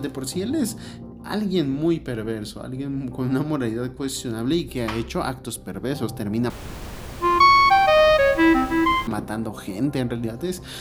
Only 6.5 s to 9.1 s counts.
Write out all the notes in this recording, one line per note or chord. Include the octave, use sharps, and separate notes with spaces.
F4
C#6
G5
D#5
C#5
E4
C4
E4
C6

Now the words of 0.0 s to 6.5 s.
De por sí él es alguien muy perverso, alguien con una moralidad cuestionable y que ha hecho actos perversos, termina